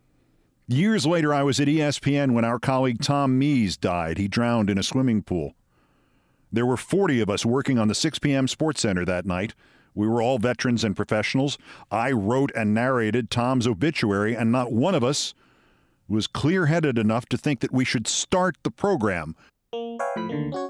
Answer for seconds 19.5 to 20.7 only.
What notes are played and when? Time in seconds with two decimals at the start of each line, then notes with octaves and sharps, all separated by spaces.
19.73 A#3
19.99 B4 C#5 E5 F5 G5 G#5
20.16 A2 F3 B5 B6
20.29 D2 D3 D#3 A#3
20.52 C#4 F#4 C#5